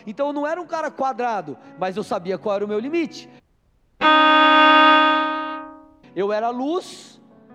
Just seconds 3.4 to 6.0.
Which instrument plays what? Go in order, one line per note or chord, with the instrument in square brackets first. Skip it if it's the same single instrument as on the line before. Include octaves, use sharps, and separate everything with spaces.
[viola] C#4 D#4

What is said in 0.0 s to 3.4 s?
Então, eu não era um cara quadrado, mas eu sabia qual era o meu limite.